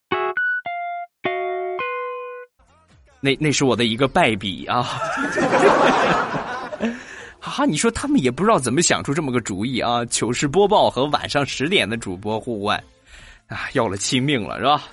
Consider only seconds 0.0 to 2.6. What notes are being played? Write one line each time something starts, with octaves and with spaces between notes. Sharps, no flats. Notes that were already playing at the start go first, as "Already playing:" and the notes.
F#4 G#4 E5
F#6
F5
F#4 D#5 F5
B4 C6